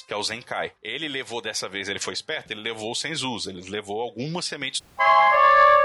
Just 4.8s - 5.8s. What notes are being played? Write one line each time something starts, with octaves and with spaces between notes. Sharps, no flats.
C#5 E5 G#5 C6
C#5 D5